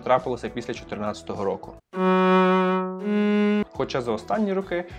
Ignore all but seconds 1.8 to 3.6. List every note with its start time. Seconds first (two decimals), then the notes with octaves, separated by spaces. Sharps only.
1.96 F#3
3.03 G#3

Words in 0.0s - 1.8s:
трапилося після 2014 року.